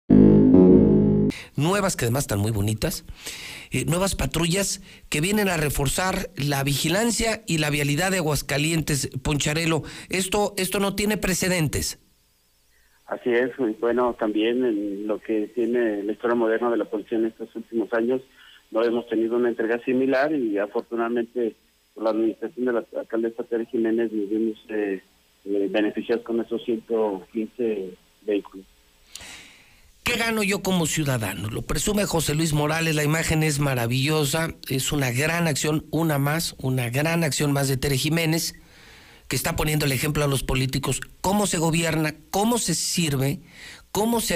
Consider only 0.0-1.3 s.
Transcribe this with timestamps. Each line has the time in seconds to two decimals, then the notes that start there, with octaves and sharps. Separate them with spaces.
0.10 G#1
0.53 F#2
0.69 G#1